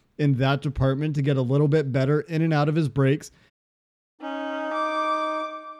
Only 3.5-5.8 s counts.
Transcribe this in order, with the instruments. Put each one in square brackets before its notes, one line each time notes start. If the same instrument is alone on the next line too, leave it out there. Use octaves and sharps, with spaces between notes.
[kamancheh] C#4 [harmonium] D#4
[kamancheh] D6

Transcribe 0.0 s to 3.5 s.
in that department to get a little bit better in and out of his breaks.